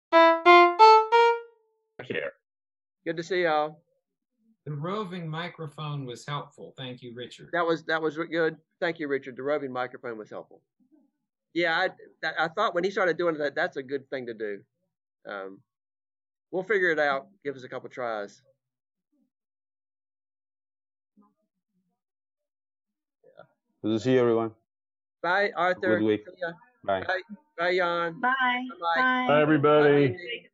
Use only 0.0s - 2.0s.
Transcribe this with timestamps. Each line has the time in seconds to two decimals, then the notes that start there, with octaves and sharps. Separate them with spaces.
0.13 E4
0.46 F4
0.80 A4
1.12 A#4